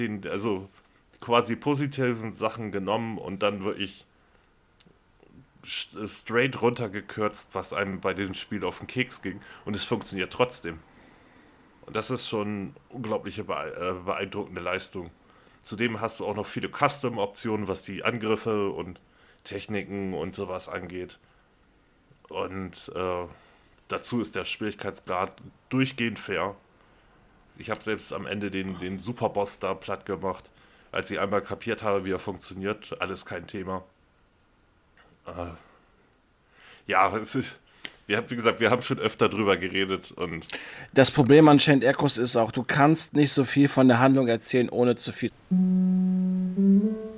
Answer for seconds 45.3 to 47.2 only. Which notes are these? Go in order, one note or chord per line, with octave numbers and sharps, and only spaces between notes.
F#3
G3
G#3
A3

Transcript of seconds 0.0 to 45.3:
den, also quasi positiven Sachen genommen und dann wirklich straight runtergekürzt, was einem bei dem Spiel auf den Keks ging. Und es funktioniert trotzdem. Und das ist schon unglaubliche äh, beeindruckende Leistung. Zudem hast du auch noch viele Custom-Optionen, was die Angriffe und Techniken und sowas angeht. Und äh, dazu ist der Schwierigkeitsgrad durchgehend fair. Ich habe selbst am Ende den, den Superboss da platt gemacht, als ich einmal kapiert habe, wie er funktioniert. Alles kein Thema. Äh, ja, es ist, wir wie gesagt, wir haben schon öfter drüber geredet und. Das Problem an Chained Echoes ist auch, du kannst nicht so viel von der Handlung erzählen, ohne zu viel